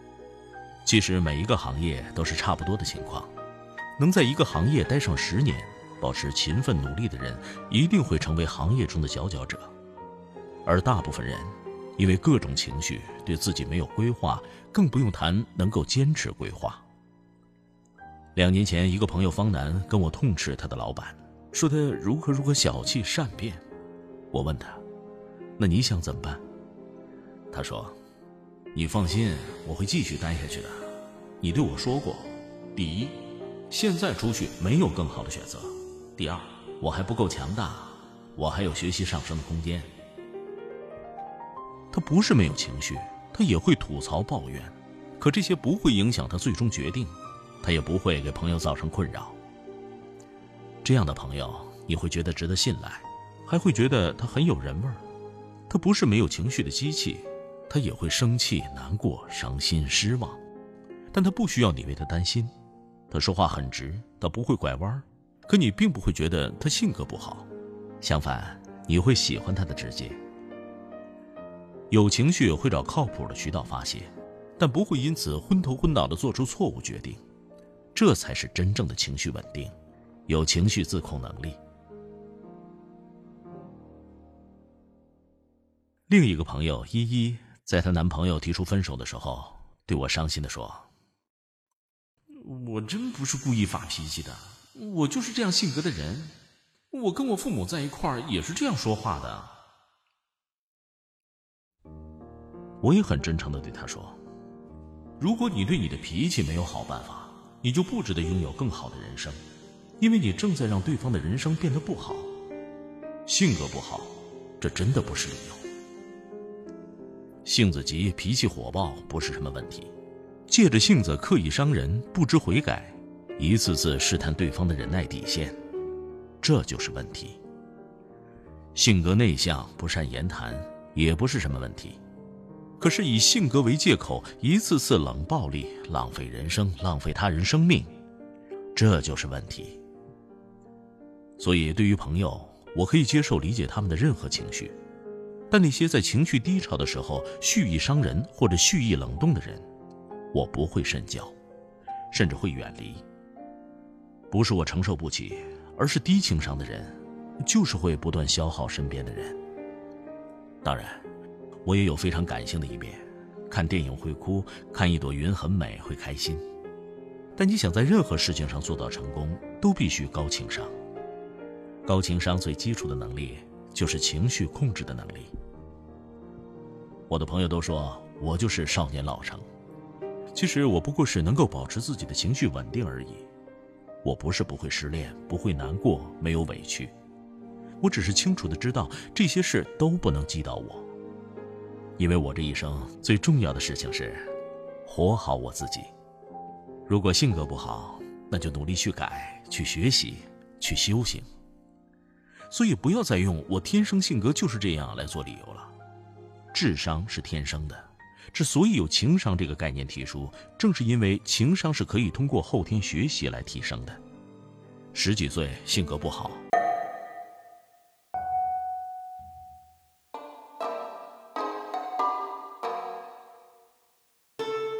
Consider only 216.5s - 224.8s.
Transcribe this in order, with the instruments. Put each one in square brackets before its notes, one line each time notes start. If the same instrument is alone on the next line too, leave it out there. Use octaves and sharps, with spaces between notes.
[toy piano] F5
[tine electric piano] F#5
[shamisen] D4
G3 A#3 E5
D#4 G#4 C5
F#5
G4 F5 B5
F#3 A#3 B3
[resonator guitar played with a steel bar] A4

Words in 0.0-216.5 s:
其实每一个行业都是差不多的情况，能在一个行业待上十年，保持勤奋努力的人，一定会成为行业中的佼佼者。而大部分人，因为各种情绪，对自己没有规划，更不用谈能够坚持规划。两年前，一个朋友方楠跟我痛斥他的老板，说他如何如何小气善变。我问他：“那你想怎么办？”他说：“你放心，我会继续待下去的。你对我说过，第一，现在出去没有更好的选择；第二，我还不够强大，我还有学习上升的空间。”他不是没有情绪，他也会吐槽抱怨，可这些不会影响他最终决定，他也不会给朋友造成困扰。这样的朋友，你会觉得值得信赖，还会觉得他很有人味儿。他不是没有情绪的机器，他也会生气、难过、伤心、失望，但他不需要你为他担心。他说话很直，他不会拐弯，可你并不会觉得他性格不好，相反，你会喜欢他的直接。有情绪会找靠谱的渠道发泄，但不会因此昏头昏脑的做出错误决定，这才是真正的情绪稳定，有情绪自控能力。另一个朋友依依，在她男朋友提出分手的时候，对我伤心的说：“我真不是故意发脾气的，我就是这样性格的人，我跟我父母在一块儿也是这样说话的。”我也很真诚的对他说：“如果你对你的脾气没有好办法，你就不值得拥有更好的人生，因为你正在让对方的人生变得不好。性格不好，这真的不是理由。性子急、脾气火爆不是什么问题，借着性子刻意伤人、不知悔改，一次次试探对方的忍耐底线，这就是问题。性格内向、不善言谈也不是什么问题。”可是以性格为借口，一次次冷暴力，浪费人生，浪费他人生命，这就是问题。所以，对于朋友，我可以接受、理解他们的任何情绪，但那些在情绪低潮的时候蓄意伤人或者蓄意冷冻的人，我不会深交，甚至会远离。不是我承受不起，而是低情商的人，就是会不断消耗身边的人。当然。我也有非常感性的一面，看电影会哭，看一朵云很美会开心。但你想在任何事情上做到成功，都必须高情商。高情商最基础的能力就是情绪控制的能力。我的朋友都说我就是少年老成，其实我不过是能够保持自己的情绪稳定而已。我不是不会失恋，不会难过，没有委屈，我只是清楚的知道这些事都不能击倒我。因为我这一生最重要的事情是，活好我自己。如果性格不好，那就努力去改、去学习、去修行。所以不要再用“我天生性格就是这样”来做理由了。智商是天生的，之所以有情商这个概念提出，正是因为情商是可以通过后天学习来提升的。十几岁性格不好，